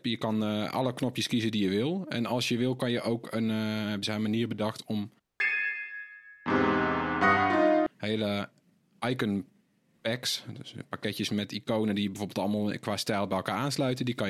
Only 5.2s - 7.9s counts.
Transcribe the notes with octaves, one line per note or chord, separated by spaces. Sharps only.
G#6 A6 C7 C#7 D#7 E7
E2 G#2 C3
G2 F5 F#5 D#6 A#6 C#7
D#4 F4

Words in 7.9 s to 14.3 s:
hele icon packs, dus pakketjes met iconen die bijvoorbeeld allemaal qua stijl bij elkaar aansluiten, die kan